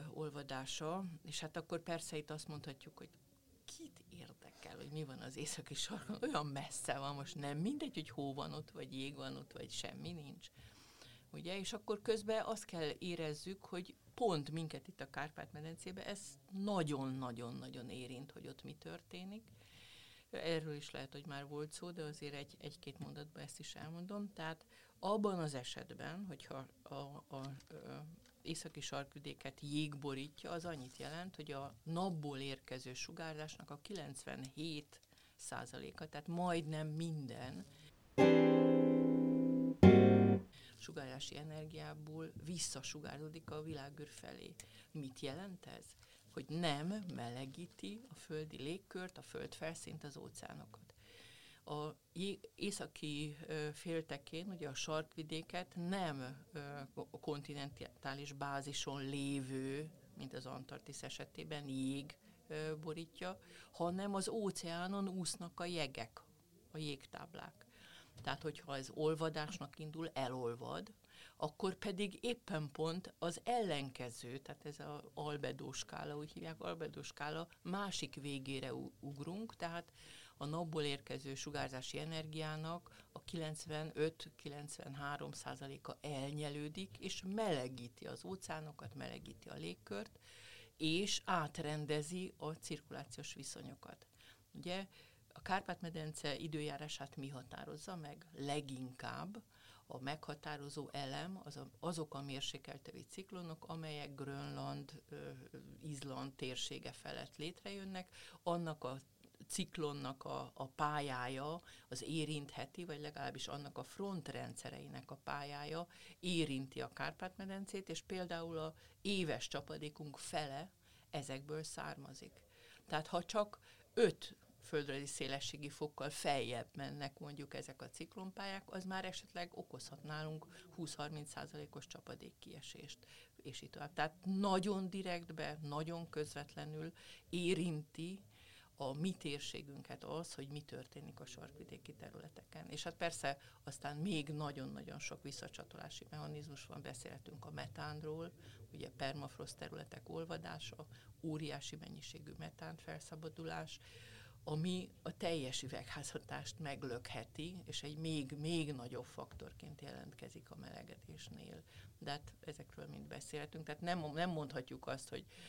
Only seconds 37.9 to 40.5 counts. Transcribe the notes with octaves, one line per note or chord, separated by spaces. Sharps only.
E3 C4 D4 G4 G#4 C5
G#2 G3 A#3 C4 F4 F#4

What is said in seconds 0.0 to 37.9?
olvadása, és hát akkor persze itt azt mondhatjuk, hogy kit érdekel, hogy mi van az északi sarkon, olyan messze van, most nem mindegy, hogy hó van ott, vagy jég van ott, vagy semmi nincs. Ugye, és akkor közben azt kell érezzük, hogy pont minket itt a Kárpát-medencébe ez nagyon-nagyon-nagyon érint, hogy ott mi történik. Erről is lehet, hogy már volt szó, de azért egy, egy-két mondatban ezt is elmondom. Tehát abban az esetben, hogyha a, a, a, északi sarkvidéket jég borítja, az annyit jelent, hogy a napból érkező sugárzásnak a 97 százaléka, tehát majdnem minden